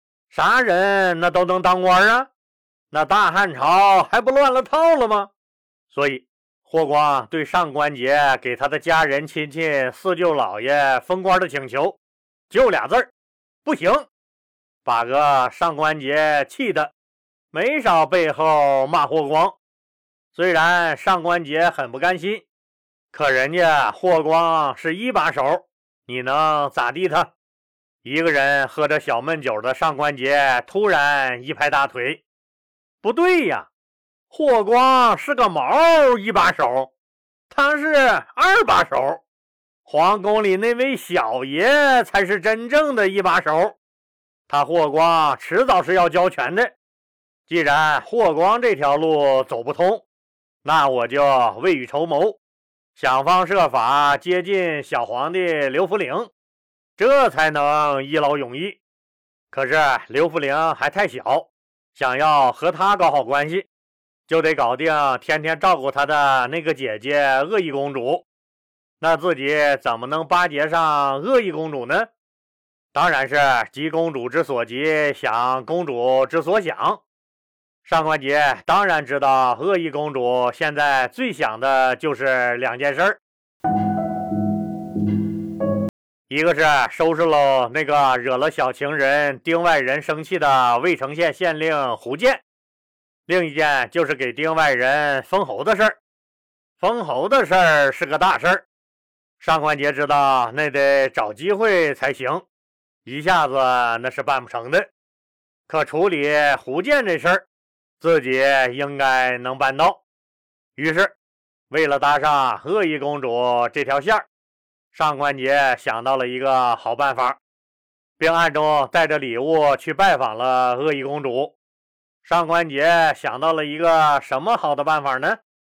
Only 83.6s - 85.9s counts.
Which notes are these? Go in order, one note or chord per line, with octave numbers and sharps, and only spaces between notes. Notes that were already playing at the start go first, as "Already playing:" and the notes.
G#2 E3 F#5
E5
G#2 E3
G#2 E3
G#2 E3 C#5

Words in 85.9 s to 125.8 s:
一个是收拾喽那个惹了小情人丁外人生气的渭城县县令胡建，另一件就是给丁外人封侯的事儿。封侯的事儿是个大事儿，上官桀知道那得找机会才行，一下子那是办不成的。可处理胡建这事儿，自己应该能办到。于是，为了搭上恶意公主这条线儿。上官桀想到了一个好办法，并暗中带着礼物去拜访了恶意公主。上官桀想到了一个什么好的办法呢？